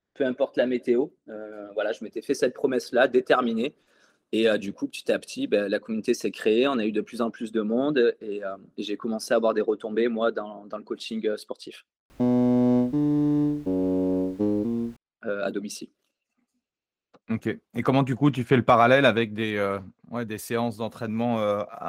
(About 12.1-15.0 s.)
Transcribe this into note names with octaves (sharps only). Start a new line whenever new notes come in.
B2
D3
F#2
G#2
A#2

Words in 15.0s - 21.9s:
à domicile. Ok. Et comment du coup tu fais le parallèle avec des, euh, séances d'entraînement euh,